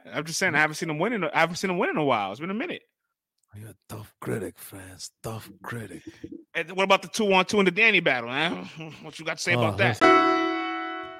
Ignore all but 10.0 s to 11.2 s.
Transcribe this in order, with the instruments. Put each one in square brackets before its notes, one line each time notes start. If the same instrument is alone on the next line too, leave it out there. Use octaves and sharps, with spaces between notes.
[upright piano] E4 F#4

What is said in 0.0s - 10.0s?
I'm just saying. I haven't seen him win in. I haven't seen him win in a while. It's been a minute. You're a tough critic, friends. Tough critic. And what about the two on two in the Danny battle? What you got to say oh, about that?